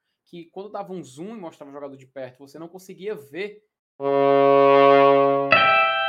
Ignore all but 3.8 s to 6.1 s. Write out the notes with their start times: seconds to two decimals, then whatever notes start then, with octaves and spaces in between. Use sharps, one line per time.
4.02 C#3
5.52 E5 G5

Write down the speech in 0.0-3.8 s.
que quando dava um zoom e mostrava o jogador de perto, você não conseguia ver